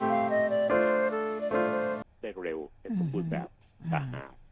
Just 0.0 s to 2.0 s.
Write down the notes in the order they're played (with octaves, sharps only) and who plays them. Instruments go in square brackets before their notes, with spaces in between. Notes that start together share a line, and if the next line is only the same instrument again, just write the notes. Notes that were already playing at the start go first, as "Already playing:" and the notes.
Already playing: [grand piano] A3 C4 G4
[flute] F5
D#5
D5
[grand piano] A3 D4 F4 [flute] C5
[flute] A4
D5
[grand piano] A3 D4 F4 [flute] C5
[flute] C5